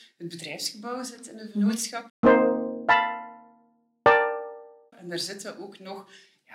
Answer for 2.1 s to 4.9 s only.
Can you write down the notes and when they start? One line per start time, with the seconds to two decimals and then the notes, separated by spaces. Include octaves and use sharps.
2.23 A#3 C4 D#4 C5
2.89 F5 A5 B5
4.06 A#4 D5 G5 A5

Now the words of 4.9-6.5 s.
En daar zitten ook nog